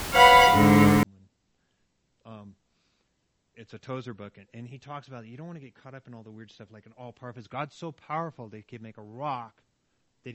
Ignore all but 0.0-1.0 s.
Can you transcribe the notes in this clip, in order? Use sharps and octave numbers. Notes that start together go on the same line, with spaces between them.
B4 C#5 F5 F#5 B5
G#2 D3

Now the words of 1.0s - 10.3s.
one. Um, it's a Tozer book, and, and he talks about it. You don't want to get caught up in all the weird stuff like an all powerful. God's so powerful that he can make a rock that